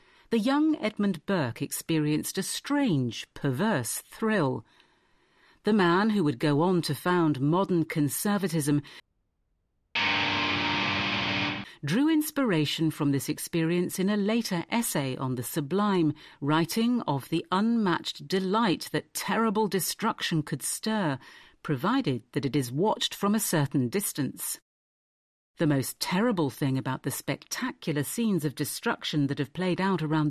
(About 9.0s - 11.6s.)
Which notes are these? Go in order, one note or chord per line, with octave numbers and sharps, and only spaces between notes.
G2 A#2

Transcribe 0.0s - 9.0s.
the young Edmund Burke experienced a strange, perverse thrill. The man who would go on to found modern conservatism